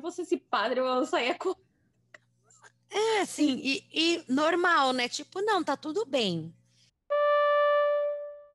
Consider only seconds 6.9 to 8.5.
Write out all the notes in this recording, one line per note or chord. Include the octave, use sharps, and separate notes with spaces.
D5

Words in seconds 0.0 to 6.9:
fosse esse padre, eu saía com. É, assim, e, e normal, né? Tipo, não, tá tudo bem.